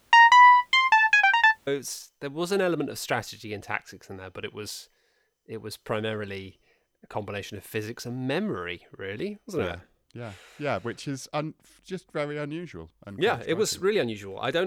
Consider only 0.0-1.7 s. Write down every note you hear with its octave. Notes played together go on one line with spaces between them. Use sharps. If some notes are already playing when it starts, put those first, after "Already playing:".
A#5
B5
C6
A5
G#5
G5
A#5
A5